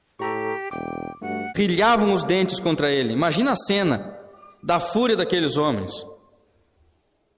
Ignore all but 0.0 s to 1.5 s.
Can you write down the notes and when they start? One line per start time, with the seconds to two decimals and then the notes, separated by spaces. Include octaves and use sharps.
0.19 A2 G4 A4 A#5 C#6
0.71 E1 G5 D6
1.22 G2 A3 F#4 F#5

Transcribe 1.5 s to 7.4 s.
rilhavam os dentes contra ele. Imagina a cena da fúria daqueles homens